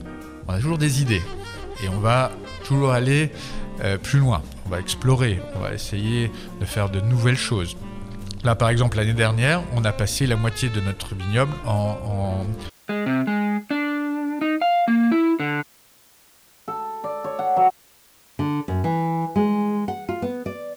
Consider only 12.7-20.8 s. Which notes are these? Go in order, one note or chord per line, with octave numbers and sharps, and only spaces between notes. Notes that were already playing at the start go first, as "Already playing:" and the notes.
G#3
C3
G#3
D4
D#4
F5
A#3
E4
D3
A4
D5
C#5
F#5
F#3
D3
F#2
E3
G#3
F#5
F4
B3
D5